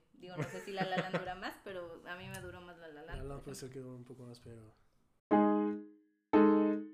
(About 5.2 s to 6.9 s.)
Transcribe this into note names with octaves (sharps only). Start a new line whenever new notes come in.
G#3 D#4 G#4
G#3 D#4 A4